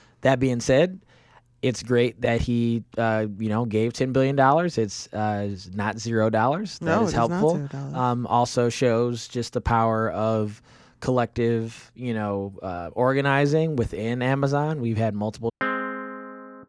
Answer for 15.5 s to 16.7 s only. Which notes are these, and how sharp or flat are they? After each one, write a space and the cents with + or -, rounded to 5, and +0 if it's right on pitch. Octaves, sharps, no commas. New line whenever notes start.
G#3 +0 C4 +0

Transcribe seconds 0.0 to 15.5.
that being said it's great that he uh, you know gave 10 billion dollars it's uh, not zero dollars That No, is it is not helpful $0. um, also shows just the power of collective, you know, uh, organizing within Amazon. We've had multiple